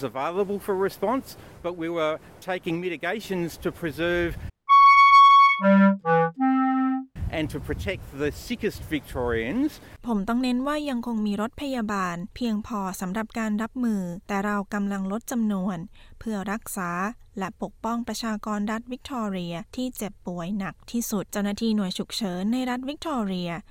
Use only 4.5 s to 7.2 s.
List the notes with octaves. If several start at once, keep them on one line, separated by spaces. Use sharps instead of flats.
C#6
G3
E3
C4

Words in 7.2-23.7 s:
and to protect the sickest Victorians. ผมต้องเน้นว่ายังคงมีรถพยาบาล เพียงพอสำหรับการรับมือ แต่เรากำลังลดจำนวนเพื่อรักษาและปกป้องประชากรรัฐวิกตอเรียที่เจ็บป่วยหนักที่สุด เจ้าหน้าที่หน่วยฉุกเฉินในรัฐวิกตอเรีย